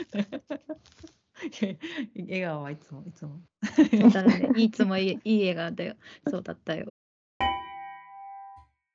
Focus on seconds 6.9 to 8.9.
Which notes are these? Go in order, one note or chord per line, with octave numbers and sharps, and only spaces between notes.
G5 B5 A#6 C#7 D7 F#7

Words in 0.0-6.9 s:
笑顔はいつもいつも。だね。いつもいいいい笑顔だよ。そうだったよ。